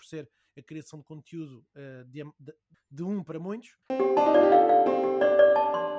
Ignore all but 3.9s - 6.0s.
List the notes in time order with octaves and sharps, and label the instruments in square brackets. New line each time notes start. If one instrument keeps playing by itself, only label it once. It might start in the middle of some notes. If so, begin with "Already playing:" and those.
Already playing: [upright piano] C4
[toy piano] G4
[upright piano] D4 [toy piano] A5
[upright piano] D#4
[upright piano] F4 [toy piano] D5
[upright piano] G4
[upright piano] A4 [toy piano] F5
[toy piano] F5
[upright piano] C4 [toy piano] G4
[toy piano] G4
[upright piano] D4 [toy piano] D5
[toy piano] D5
A5
C6